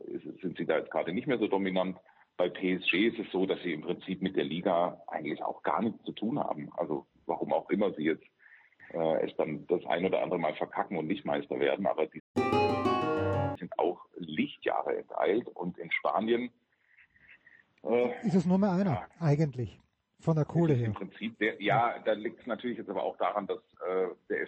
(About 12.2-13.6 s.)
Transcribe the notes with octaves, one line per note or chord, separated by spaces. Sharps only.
C4 G4
G2 G#4
C4 G4
G#3 F#4
D#3
G2
C#3